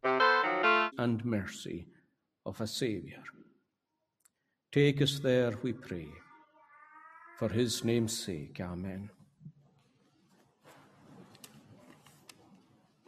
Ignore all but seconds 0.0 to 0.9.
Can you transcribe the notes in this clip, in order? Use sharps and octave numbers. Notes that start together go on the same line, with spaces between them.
C3
B3 A4 C5
D#3 F3 F#3
A3 F4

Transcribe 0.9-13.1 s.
and mercy of a Saviour. Take us there, we pray. For his name's sake, Amen.